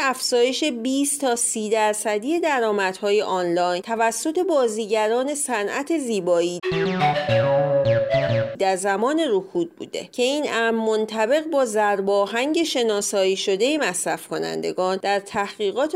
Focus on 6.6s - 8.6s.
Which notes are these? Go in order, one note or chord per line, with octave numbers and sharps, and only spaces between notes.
F#4
E3 G4
F#3
D3 F#5
D5
A#2 C#5
C#3
D3
C#3
A#2
C#3 E5
D5
A#2 C#5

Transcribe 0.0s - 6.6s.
افزایش 20 تا 30 درصدی درآمدهای آنلاین توسط بازیگران صنعت زیبایی